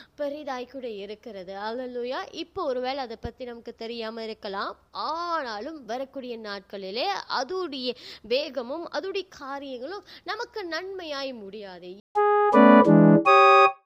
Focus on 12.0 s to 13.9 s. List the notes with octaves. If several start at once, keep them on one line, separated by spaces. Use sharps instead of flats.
G#4
A3 B3 C#4 B4 D5
E3 G#3 D4
G4 C#5 D#6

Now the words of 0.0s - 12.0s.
பெரிதாய் கூட இருக்கிறது. அல்லலுயா இப்போ ஒருவேளை அதை பற்றி நமக்கு தெரியாமல் இருக்கலாம். ஆனாலும் வரக்கூடிய நாட்களிலே அதுடைய வேகமும் அதுடைய காரியங்களும் நமக்கு நன்மையாய் முடியாது.